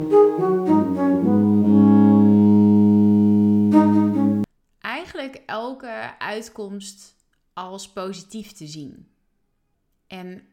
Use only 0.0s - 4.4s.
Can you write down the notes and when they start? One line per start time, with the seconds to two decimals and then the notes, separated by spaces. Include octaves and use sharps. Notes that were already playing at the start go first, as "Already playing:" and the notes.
Already playing: D#3
0.11 G#4
0.38 F#3 F#4
0.66 D#4
0.69 G#2
0.80 F#2
0.94 C#4
1.13 F#2
1.22 G#2 B3
1.63 G#2 C#4
3.72 G#2 D#4
3.92 D#4
4.13 G#2 C#4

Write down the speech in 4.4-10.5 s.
eigenlijk elke uitkomst als positief te zien. En